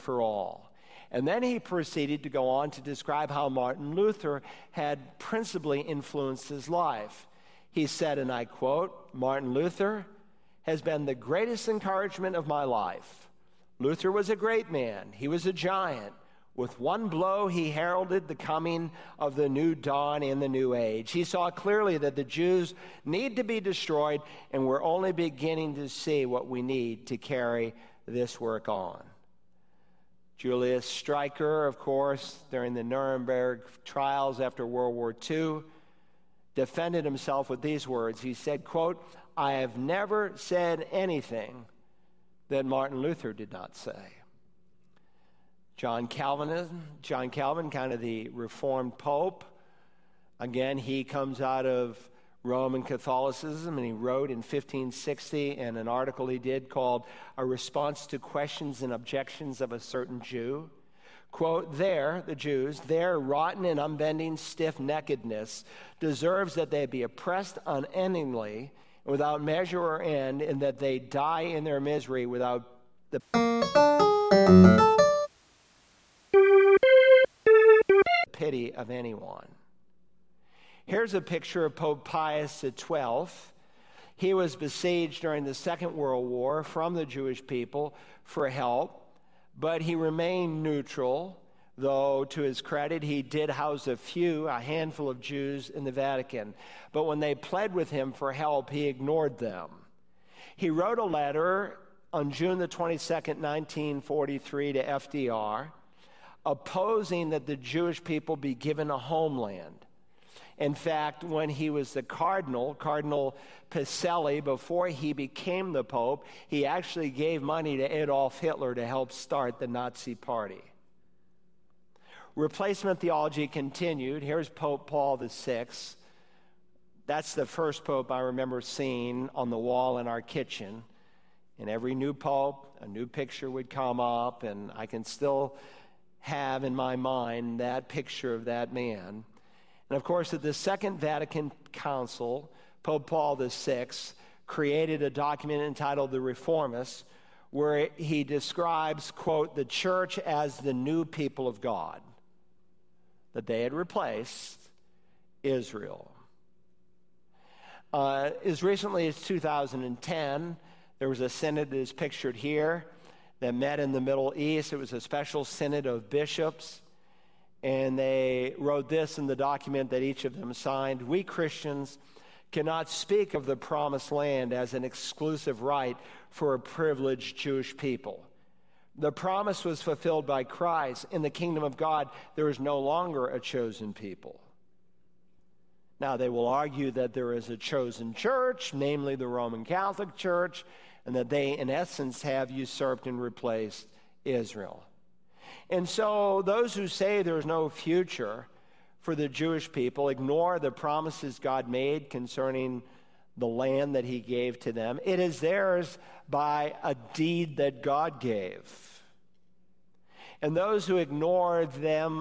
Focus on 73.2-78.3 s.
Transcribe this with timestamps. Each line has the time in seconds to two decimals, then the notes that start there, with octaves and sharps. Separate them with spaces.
73.34 A#3
73.62 C#5
73.75 D4
74.00 G#4
74.31 G3
74.47 F#2
74.64 A2
74.78 A4
74.99 D5
76.34 G4
76.83 C5
77.46 A4
77.89 G4
78.06 F5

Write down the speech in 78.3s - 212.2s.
pity of anyone. Here's a picture of Pope Pius XII. He was besieged during the Second World War from the Jewish people for help, but he remained neutral, though to his credit, he did house a few, a handful of Jews in the Vatican. But when they pled with him for help, he ignored them. He wrote a letter on June the 22nd, 1943, to FDR, opposing that the Jewish people be given a homeland. In fact, when he was the cardinal, Cardinal Pacelli, before he became the pope, he actually gave money to Adolf Hitler to help start the Nazi party. Replacement theology continued. Here's Pope Paul VI. That's the first pope I remember seeing on the wall in our kitchen. And every new pope, a new picture would come up, and I can still have in my mind that picture of that man. And of course, at the Second Vatican Council, Pope Paul VI created a document entitled The Reformists, where he describes, quote, the church as the new people of God, that they had replaced Israel. Uh, as recently as 2010, there was a synod that is pictured here that met in the Middle East. It was a special synod of bishops and they wrote this in the document that each of them signed We Christians cannot speak of the promised land as an exclusive right for a privileged Jewish people. The promise was fulfilled by Christ. In the kingdom of God, there is no longer a chosen people. Now, they will argue that there is a chosen church, namely the Roman Catholic Church, and that they, in essence, have usurped and replaced Israel. And so those who say there's no future for the Jewish people ignore the promises God made concerning the land that he gave to them. It is theirs by a deed that God gave. And those who ignore them